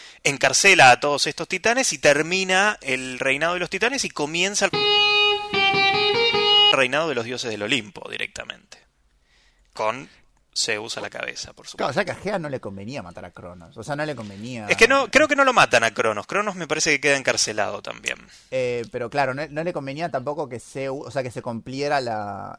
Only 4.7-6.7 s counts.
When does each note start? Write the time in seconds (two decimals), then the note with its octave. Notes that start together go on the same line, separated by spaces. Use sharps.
4.74 G#4
5.54 G4
5.74 G4
5.94 G#4
6.14 A#4
6.34 G#4